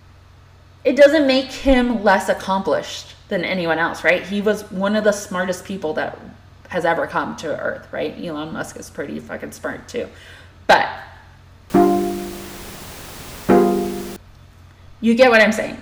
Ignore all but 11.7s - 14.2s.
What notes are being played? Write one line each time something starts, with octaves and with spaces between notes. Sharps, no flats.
G3 D4 F4
G3 B3 F4 G#4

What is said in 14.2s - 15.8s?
you get what I'm saying?